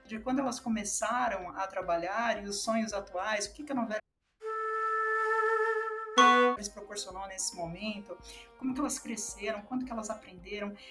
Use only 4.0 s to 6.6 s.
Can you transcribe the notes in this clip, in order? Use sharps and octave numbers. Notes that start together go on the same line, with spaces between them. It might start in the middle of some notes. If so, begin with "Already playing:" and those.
A4
B3 C#6